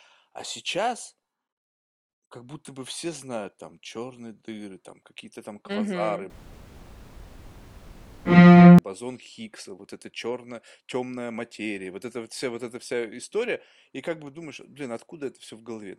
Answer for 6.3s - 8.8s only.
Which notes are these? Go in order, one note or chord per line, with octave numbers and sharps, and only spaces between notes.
F3